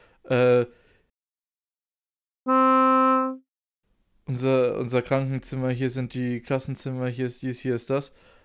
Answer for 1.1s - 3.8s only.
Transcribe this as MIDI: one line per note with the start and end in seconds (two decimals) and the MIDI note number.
2.48 3.33 60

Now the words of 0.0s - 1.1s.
äh,